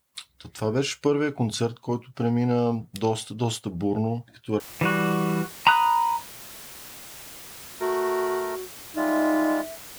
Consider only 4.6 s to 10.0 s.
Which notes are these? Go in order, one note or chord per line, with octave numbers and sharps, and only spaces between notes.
E3 G3 F#4
A#5 B5 D#6 F#6
A3 F#4 A#4
G3 G#3 D#4 F4 E5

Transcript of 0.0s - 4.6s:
То това беше първия концерт, който премина доста, доста бурно, като